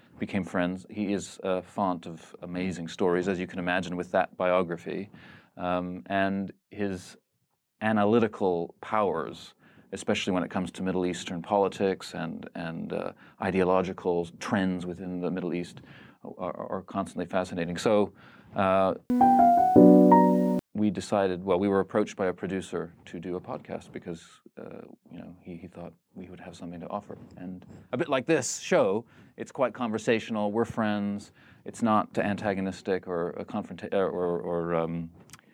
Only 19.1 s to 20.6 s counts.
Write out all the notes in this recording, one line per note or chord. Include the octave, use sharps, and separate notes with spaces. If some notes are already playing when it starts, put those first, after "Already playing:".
Already playing: B3
G5
F5
F#5
F#3 B3 D4
A#5